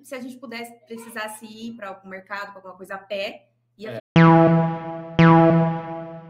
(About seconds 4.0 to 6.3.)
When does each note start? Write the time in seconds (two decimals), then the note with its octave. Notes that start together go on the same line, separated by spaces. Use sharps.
4.16 E3
5.19 E3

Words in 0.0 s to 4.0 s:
Se a gente pudesse, precisasse ir para algum mercado, para alguma coisa a pé, ia É.